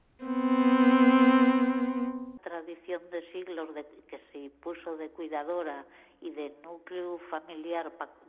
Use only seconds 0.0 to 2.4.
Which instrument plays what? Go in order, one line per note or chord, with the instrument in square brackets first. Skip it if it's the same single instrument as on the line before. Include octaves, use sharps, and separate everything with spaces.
[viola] B3 C4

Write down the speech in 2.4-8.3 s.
tradición de siglos de, que se puso de cuidadora y de núcleo familiar para